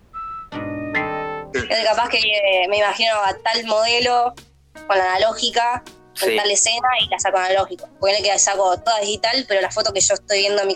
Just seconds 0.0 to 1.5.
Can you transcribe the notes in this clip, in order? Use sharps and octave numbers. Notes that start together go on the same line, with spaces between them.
E6
G#2 B2 D4 D#5
D#3 G3 C4 A4 A6 B6 C7